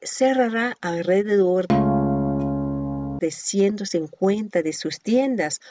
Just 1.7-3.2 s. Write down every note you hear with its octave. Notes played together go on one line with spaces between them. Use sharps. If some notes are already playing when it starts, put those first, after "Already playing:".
Already playing: C#2 C#3 A3 C#4 F4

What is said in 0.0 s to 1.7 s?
cerrará alrededor